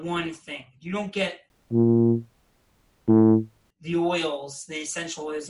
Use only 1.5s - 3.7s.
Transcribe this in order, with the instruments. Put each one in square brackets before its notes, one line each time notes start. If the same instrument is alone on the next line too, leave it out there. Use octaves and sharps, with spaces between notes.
[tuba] A#2
A2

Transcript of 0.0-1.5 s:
one thing. You don't get